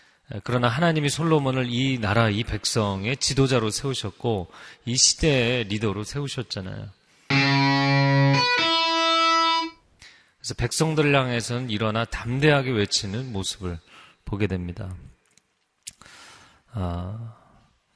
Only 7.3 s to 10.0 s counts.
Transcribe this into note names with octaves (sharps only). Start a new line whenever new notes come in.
C#3
B4
E4